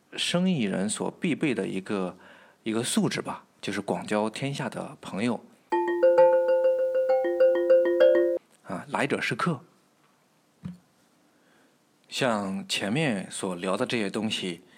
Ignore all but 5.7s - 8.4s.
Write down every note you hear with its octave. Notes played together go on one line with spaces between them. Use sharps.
F4 A5
F4
C5
C5 A5
C5
C5
C5
C5
C5
C5 G5
F4
C5
F4
C5
F4
C5 D5
F4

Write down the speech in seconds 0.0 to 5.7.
生意人所必备的一个一个素质吧，就是广交天下的朋友